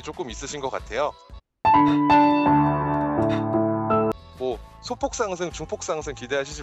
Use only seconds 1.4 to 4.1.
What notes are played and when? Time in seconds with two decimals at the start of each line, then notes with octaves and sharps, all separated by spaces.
1.65 A5
1.73 D3 B5
2.10 D4 A5
2.46 D2 A5
2.82 D3
3.17 A2
3.54 A2
3.90 A3 E6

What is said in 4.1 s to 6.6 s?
뭐 소폭 상승, 중폭 상승 기대하시지